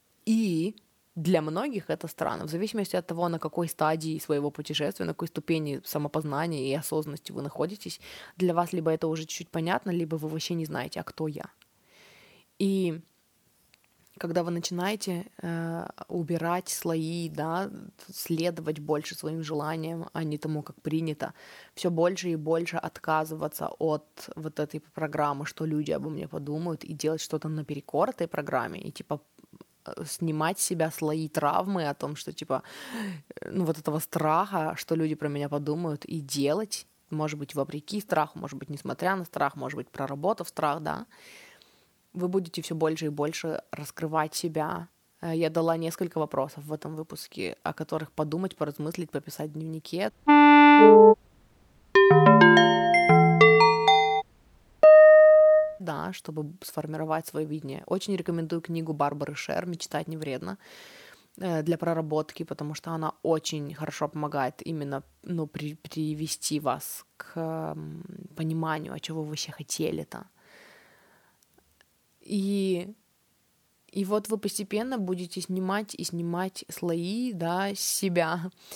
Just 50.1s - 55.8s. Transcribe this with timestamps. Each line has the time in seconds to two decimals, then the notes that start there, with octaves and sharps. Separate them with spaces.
50.28 D4
50.79 G#3 A4
51.95 G4
52.11 D#3
52.26 A3
52.41 F4
52.57 F5
52.94 C7
53.09 E3
53.41 A4
53.60 A#5
53.88 G5
54.83 D#5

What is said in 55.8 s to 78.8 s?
да, чтобы сформировать свое видение. Очень рекомендую книгу Барбары Шер «Мечтать не вредно» э, для проработки, потому что она очень хорошо помогает именно ну, при, привести вас к пониманию, а чего вы вообще хотели-то. И и вот вы постепенно будете снимать и снимать слои, да, с себя,